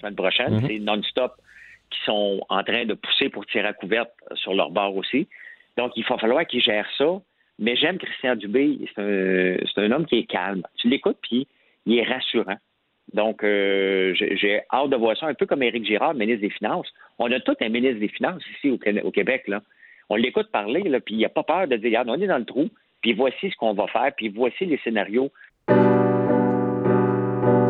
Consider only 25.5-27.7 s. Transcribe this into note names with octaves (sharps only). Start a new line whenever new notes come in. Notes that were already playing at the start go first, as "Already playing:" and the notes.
B2 G3 B3 D4
B2 G3 B3 D4
B2 G3 B3 D4
B2 G3 B3 D4